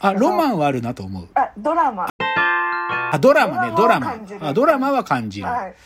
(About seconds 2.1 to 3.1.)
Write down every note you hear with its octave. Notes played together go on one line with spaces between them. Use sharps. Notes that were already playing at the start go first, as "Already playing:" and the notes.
C5 A5 A#6 E7
F4 C6 D6 G6
F6
B2 A5 C#6 F6 D#7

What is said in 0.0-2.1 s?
あ、ロマンはあるなと思う。あ、ドラマ。